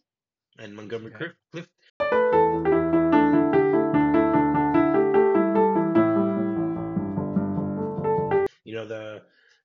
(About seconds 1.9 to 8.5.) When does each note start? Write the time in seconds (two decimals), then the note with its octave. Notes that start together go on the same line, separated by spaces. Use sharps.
2.00 D5
2.11 A3 B4
2.32 E2 A4
2.52 E2
2.65 G4
2.72 E2 E4
2.93 E2 E4
3.12 A3 D4
3.33 D3 E4
3.53 D3 G4
3.73 A3 E4
3.93 D2 D4
4.14 A3 E4
4.33 D2 D4
4.54 D3 D4
4.74 D3 E4
4.94 A3 G4
5.14 A3 G4
5.35 G3 E4
5.54 G3 A4
5.75 E3 E4
5.95 A2 E4
6.16 G3
6.36 A2
6.56 A1
6.76 A1
6.96 G2
7.17 G1
7.36 G2
7.56 G1
7.77 A3
7.97 G1
8.04 A4
8.17 G1
8.31 G4